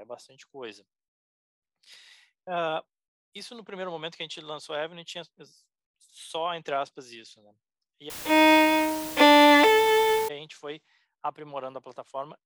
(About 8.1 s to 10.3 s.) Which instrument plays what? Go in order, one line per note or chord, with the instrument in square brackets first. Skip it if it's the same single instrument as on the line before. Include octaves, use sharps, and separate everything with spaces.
[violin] D#4
D4
A4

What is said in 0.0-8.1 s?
É bastante coisa. Uh, isso no primeiro momento que a gente lançou a Avenue tinha só, entre aspas, isso, né? E